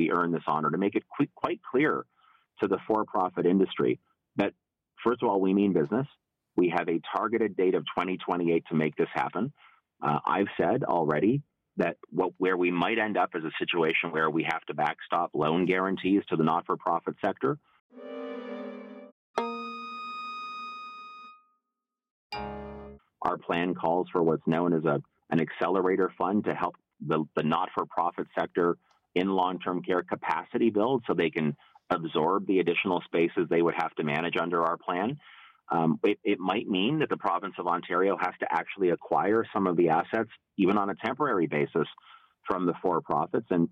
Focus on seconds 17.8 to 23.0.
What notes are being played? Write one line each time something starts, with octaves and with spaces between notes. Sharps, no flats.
G#3 B3 C4 A#4 C#5 D5
A#3 D#6
C#2 G#2 D#3 G#4 D5 G#5 A#5